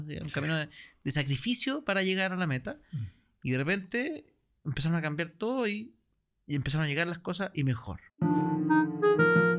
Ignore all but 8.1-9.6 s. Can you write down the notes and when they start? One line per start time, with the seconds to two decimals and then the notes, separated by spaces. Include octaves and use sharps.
8.21 F3 D4
8.29 D#3
8.38 D3
8.46 D#3
8.69 D#4
9.02 G#4
9.14 D#3
9.19 F3 A#4
9.36 F3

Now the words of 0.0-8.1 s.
un camino de, de sacrificio para llegar a la meta. Mm. Y de repente empezaron a cambiar todo y, y empezaron a llegar las cosas y mejor.